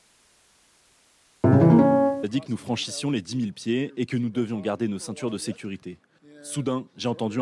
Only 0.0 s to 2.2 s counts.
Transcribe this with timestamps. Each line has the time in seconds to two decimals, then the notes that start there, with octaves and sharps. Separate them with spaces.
1.44 C3
1.53 C#3
1.61 E3
1.70 A#3
1.79 C#4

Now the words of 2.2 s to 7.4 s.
a dit que nous franchissions les 10 000 pieds et que nous devions garder nos ceintures de sécurité. Soudain, j'ai entendu